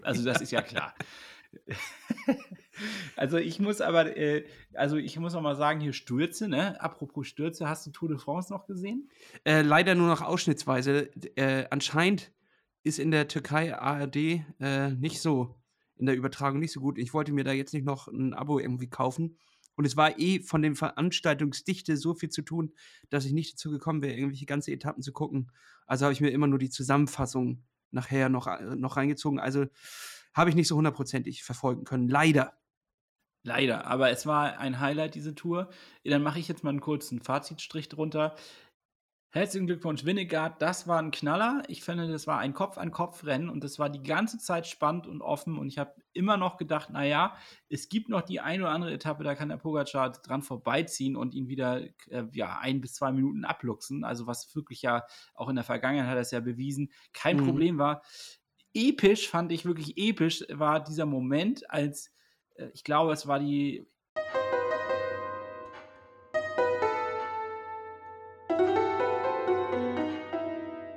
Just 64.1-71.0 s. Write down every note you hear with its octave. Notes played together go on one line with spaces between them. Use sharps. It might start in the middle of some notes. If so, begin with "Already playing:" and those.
D#5
C5
B4
D#5
C5
D#5
B4
A4
E4
F#4
G4
A4
B4
C5
F#4
B3
D#4
E4